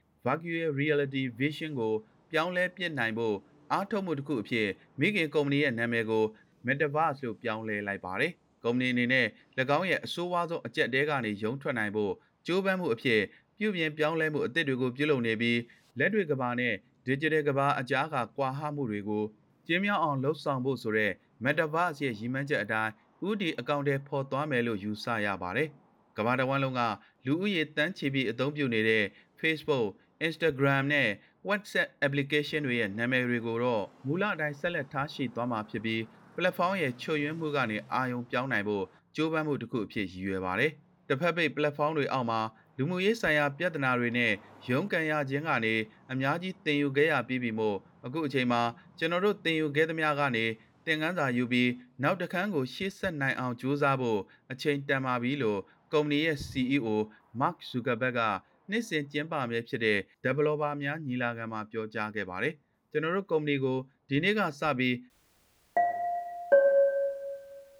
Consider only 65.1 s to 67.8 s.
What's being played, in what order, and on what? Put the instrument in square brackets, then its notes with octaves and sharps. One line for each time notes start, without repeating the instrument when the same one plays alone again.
[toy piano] F5
C#5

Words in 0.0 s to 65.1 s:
virtual reality vision ကို ပြောင်းလဲပြစ်နိုင်ဖို့အားထုတ်မှုတစ်ခုအဖြစ်မိခင်ကုမ္ပဏီရဲ့နာမည်ကို Metaverse လို့ပြောင်းလဲလိုက်ပါတယ်။ ကုမ္ပဏီအနေနဲ့၎င်းရဲ့အဆိုးဝါးဆုံးအကြက်တဲကနေရုံထွက်နိုင်ဖို့ကြိုးပမ်းမှုအဖြစ်ပြုပြင်ပြောင်းလဲမှုအသစ်တွေကိုပြုလုပ်နေပြီးလက်တွေကဘာနဲ့ digital ကဘာအကြားကကွာဟမှုတွေကို ကျင်းမြောင်းအောင်လှုပ်ဆောင်ဖို့ဆိုတဲ့ Metaverse ရဲ့ရည်မှန်းချက်အတိုင်း ဥတီအကောင့်ထဲပေါ်သွားမယ်လို့ယူဆရပါတယ်။ကမ္ဘာတစ်ဝန်းလုံးကလူဦးရေတန်းချီပြီးအသုံးပြုနေတဲ့ Facebook, Instagram နဲ့ WhatsApp application တွေရဲ့နာမည်တွေကိုတော့မူလအတိုင်းဆက်လက်ထားရှိသွားမှာဖြစ်ပြီး platform ရဲ့ချွတ်ယွင်းမှုကနေအာရုံပြောင်းနိုင်ဖို့ ကြိုးပမ်းမှုတစ်ခုအဖြစ်ရည်ရွယ်ပါတယ်။ တစ်ဖက်ပိတ် platform တွေအောက်မှာ လူမှုရေးဆိုင်ရာပြဿနာတွေနဲ့ရုန်းကန်ရခြင်းကနေအများကြီးတင်ယူခဲ့ရပြီးပြီမို့အခုအချိန်မှာကျွန်တော်တို့တင်ယူခဲ့သမျှကနေသင်ခန်းစာယူပြီးနောက်တစ်ခန်းကိုရှေ့ဆက်နိုင်အောင်ကြိုးစားဖို့အချိန်တန်ပါပြီလို့ ကုမ္ပဏီရဲ့ CEO Mark Zuckerberg က နှစ်စဉ်ကျင်းပမြဲဖြစ်တဲ့ developer များညီလာခံမှာပြောကြားခဲ့ပါတယ်။ ကျွန်တော်တို့ကုမ္ပဏီကိုဒီနေ့ကစပြီး